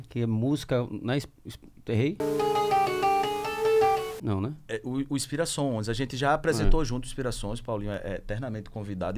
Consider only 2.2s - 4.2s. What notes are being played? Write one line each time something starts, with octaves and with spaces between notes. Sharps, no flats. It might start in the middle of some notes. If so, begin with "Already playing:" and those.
Already playing: D3 G#3
G#4
G#4
G4
F#4
G4
G#4
A4
A4
G4
F#4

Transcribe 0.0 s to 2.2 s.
Que é música. Não é, errei?